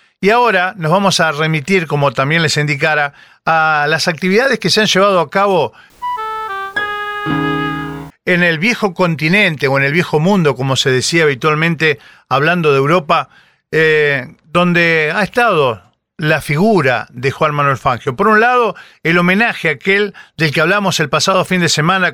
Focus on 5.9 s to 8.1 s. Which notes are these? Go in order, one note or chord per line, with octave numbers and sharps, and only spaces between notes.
B5
A4
G4
G#4 G#6
C#2 D#3